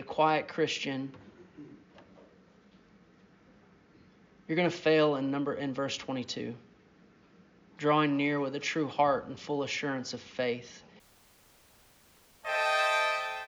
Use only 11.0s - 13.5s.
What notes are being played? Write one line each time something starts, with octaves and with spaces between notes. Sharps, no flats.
A4 C5 D#5 E5 G5 A5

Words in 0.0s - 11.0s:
quiet Christian, you're going to fail in number in verse 22. Drawing near with a true heart and full assurance of faith.